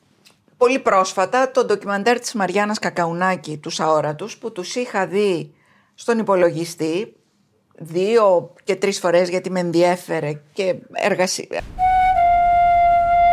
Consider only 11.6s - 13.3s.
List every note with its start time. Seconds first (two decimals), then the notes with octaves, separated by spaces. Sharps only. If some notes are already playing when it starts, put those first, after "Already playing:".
11.79 F#5
12.15 F5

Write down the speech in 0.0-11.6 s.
πολύ πρόσφατα το ντοκιμαντέρ της Μαριάννας Κακαουνάκη, τους αόρατους, που τους είχα δει στον υπολογιστή δύο και τρεις φορές γιατί με ενδιέφερε και εργασι...